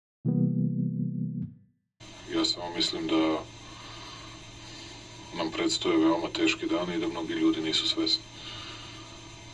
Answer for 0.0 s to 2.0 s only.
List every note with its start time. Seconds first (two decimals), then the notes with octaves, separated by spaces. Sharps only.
0.25 C3 E3 G3 A#3 B3